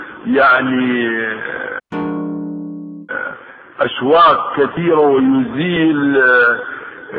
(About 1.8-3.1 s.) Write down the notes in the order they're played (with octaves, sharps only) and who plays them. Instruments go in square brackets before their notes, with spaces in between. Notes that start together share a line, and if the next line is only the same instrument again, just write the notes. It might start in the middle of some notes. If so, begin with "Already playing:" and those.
[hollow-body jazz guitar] F3 G#3 D4 F#4 A4 A#4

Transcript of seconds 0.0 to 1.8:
يعني